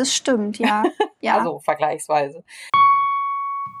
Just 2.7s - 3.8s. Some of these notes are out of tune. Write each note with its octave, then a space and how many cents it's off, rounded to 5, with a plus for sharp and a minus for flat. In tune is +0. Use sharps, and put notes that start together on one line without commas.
C#6 +10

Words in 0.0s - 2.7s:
Das stimmt, ja. ja. also vergleichsweise.